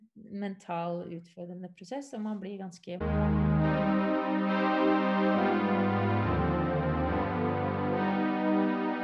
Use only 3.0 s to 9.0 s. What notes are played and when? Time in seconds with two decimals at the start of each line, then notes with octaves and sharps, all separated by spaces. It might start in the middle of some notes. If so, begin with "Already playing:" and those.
Already playing: D#2 D#3 G#3
3.59 G3 C4 D#4
4.46 G3 C4 D#4 G4 C5
5.33 G#2 G3 B3 F4
6.19 D#2 D3 F3 C4
7.06 G2 D3 F3 B3
7.94 G3 B3 D#4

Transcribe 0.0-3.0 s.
mental utfordrende prosess, og man blir ganske